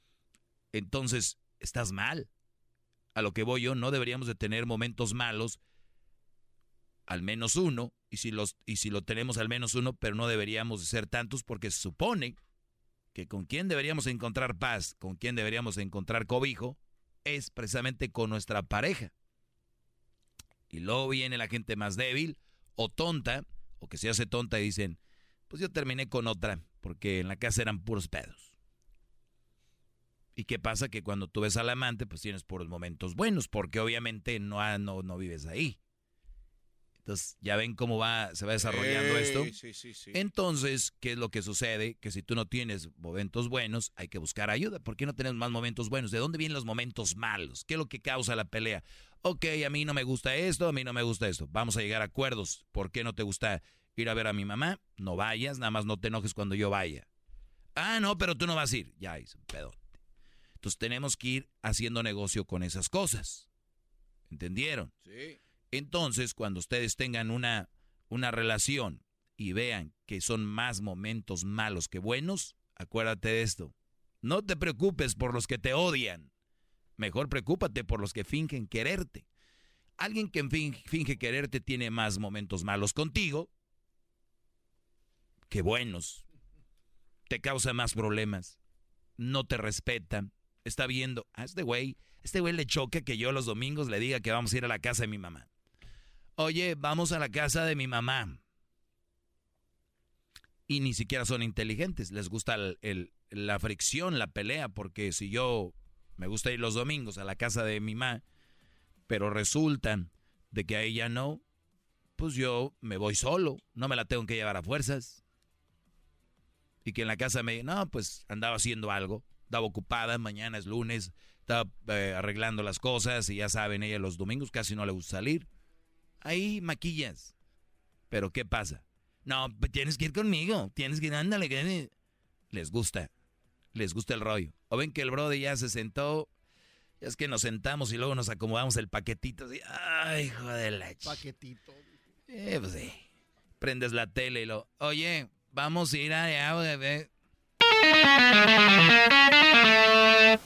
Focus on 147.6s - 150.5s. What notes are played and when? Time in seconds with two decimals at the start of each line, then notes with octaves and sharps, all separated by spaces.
147.62 A#4
147.72 A4
147.83 D#4
147.94 D#4
148.04 C#4
148.19 B3
148.33 G#3
148.48 A3
148.58 G#3
148.68 G3
148.79 E3
148.90 A#3
149.11 C#4
149.32 D4
149.43 D#4
149.54 A#3
149.64 A3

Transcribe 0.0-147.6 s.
Entonces, estás mal. A lo que voy yo, no deberíamos de tener momentos malos, al menos uno, y si, los, y si lo tenemos al menos uno, pero no deberíamos de ser tantos porque se supone que con quien deberíamos encontrar paz, con quien deberíamos encontrar cobijo, es precisamente con nuestra pareja. Y luego viene la gente más débil o tonta, o que se hace tonta y dicen, pues yo terminé con otra, porque en la casa eran puros pedos. ¿Y qué pasa? Que cuando tú ves al amante, pues tienes puros momentos buenos, porque obviamente no, no, no vives ahí. Entonces, ya ven cómo va, se va desarrollando esto. Sí, sí, sí. Entonces, ¿qué es lo que sucede? Que si tú no tienes momentos buenos, hay que buscar ayuda. ¿Por qué no tenemos más momentos buenos? ¿De dónde vienen los momentos malos? ¿Qué es lo que causa la pelea? Ok, a mí no me gusta esto, a mí no me gusta esto. Vamos a llegar a acuerdos. ¿Por qué no te gusta ir a ver a mi mamá? No vayas, nada más no te enojes cuando yo vaya. Ah, no, pero tú no vas a ir. Ya hice un pedote. Entonces tenemos que ir haciendo negocio con esas cosas. ¿Entendieron? Sí. Entonces, cuando ustedes tengan una, una relación y vean que son más momentos malos que buenos, acuérdate de esto. No te preocupes por los que te odian. Mejor preocúpate por los que fingen quererte. Alguien que finge, quererte tiene más momentos malos contigo que buenos. Te causa más problemas. No te respeta. Está viendo, a este güey, este güey le choca que yo los domingos le diga que vamos a ir a la casa de mi mamá. Oye, vamos a la casa de mi mamá. Y ni siquiera son inteligentes, les gusta el- la fricción, la pelea, porque si yo me gusta ir los domingos a la casa de mi mamá, pero resulta de que a ella no, pues yo me voy solo, no me la tengo que llevar a fuerzas. Y que en la casa me, no, pues andaba haciendo algo, estaba ocupada, mañana es lunes, estaba eh, arreglando las cosas y ya saben, ella los domingos casi no le gusta salir. Ahí maquillas. Pero ¿qué pasa? No, pues tienes que ir conmigo, tienes que ir, ándale, que les gusta, les gusta el rollo. O ven que el brother ya se sentó, es que nos sentamos y luego nos acomodamos el paquetito, así, ay, hijo de la Paquetito. eh, pues sí. Prendes la tele y lo, oye, vamos a ir allá, bebé.